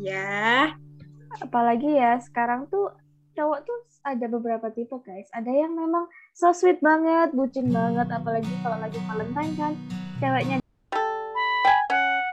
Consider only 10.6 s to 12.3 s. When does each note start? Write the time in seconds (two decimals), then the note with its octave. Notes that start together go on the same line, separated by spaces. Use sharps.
10.92 G3 A4
11.35 B5
11.65 G5 G#5
11.90 C#4 F#5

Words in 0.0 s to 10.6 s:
ya. Apalagi ya sekarang tuh cowok tuh ada beberapa tipe guys. Ada yang memang so sweet banget, bucin banget. Apalagi kalau lagi Valentine kan, ceweknya